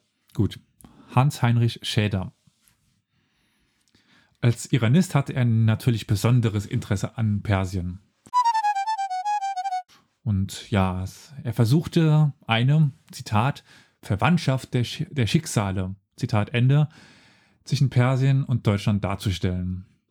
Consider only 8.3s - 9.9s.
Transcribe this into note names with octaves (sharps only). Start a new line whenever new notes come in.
B5
A#5
A5
G#5
G5
A5
G5
F#5
G#5
G5
F#5
G5
F#5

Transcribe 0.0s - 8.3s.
Gut. Hans-Heinrich Schäder Als Iranist hatte er natürlich besonderes Interesse an Persien.